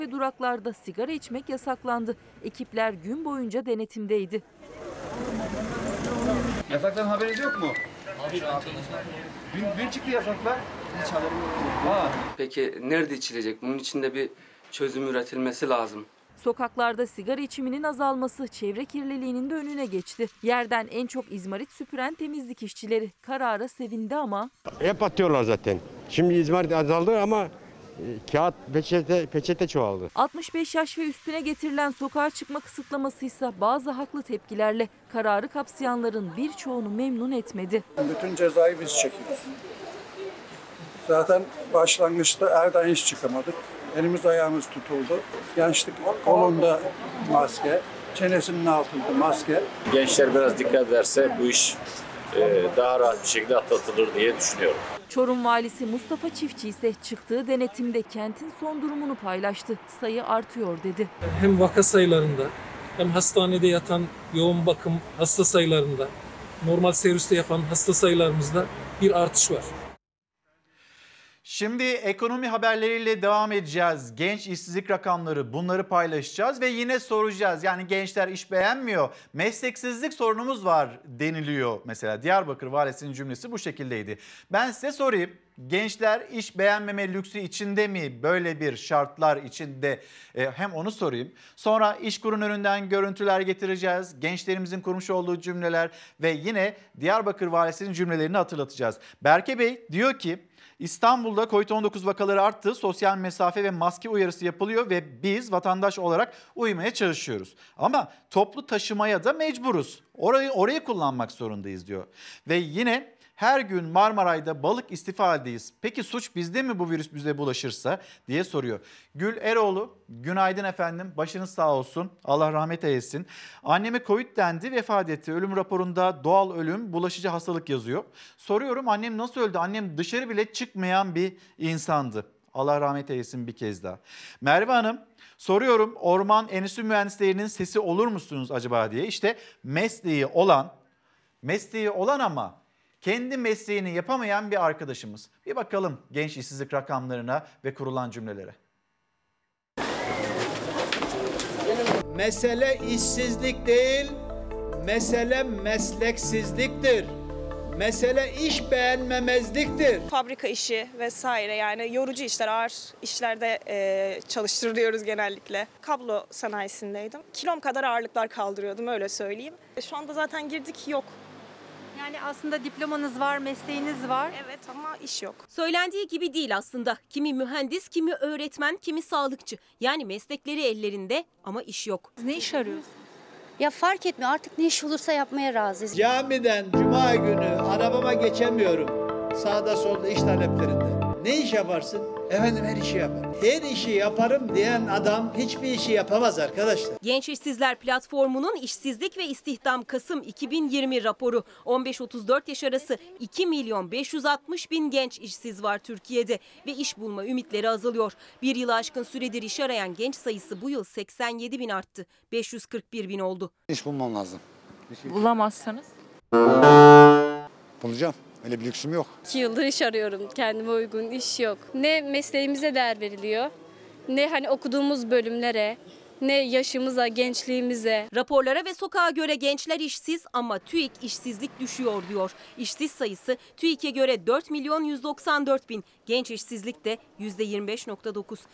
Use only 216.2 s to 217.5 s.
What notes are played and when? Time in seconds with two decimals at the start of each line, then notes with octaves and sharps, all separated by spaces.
216.32 A#2
216.46 C3
216.62 D3